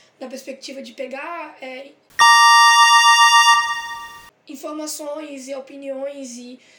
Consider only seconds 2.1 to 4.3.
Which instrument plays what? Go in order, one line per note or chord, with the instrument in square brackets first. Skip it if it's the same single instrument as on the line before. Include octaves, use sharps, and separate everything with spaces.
[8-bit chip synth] A#5 D6 A#6